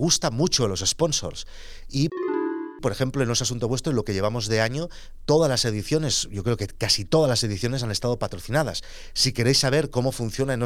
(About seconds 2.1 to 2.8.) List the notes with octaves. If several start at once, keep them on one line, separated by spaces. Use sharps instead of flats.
F#4
F4
G#4
D4
E4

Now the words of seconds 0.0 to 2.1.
gusta mucho a los sponsors. Y,